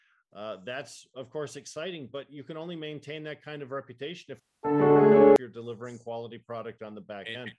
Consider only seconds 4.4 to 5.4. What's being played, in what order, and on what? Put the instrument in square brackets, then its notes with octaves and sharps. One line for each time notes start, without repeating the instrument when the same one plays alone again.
[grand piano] D3 [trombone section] A4
[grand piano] G#3 D4 F#4
[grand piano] A3 [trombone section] G#4
[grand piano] D4 A4 C#5